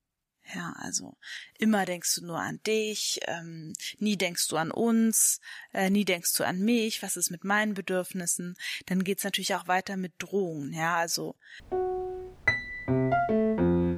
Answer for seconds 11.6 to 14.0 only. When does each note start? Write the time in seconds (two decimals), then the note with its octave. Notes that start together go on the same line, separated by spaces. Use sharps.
11.72 F#4
12.48 B6
12.88 C3
13.12 F5
13.29 A3
13.58 F2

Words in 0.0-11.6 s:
Ja, also immer denkst du nur an dich, ähm, nie denkst du an uns, äh, nie denkst du an mich, was ist mit meinen Bedürfnissen. Dann geht's natürlich auch weiter mit Drohungen. Ja, also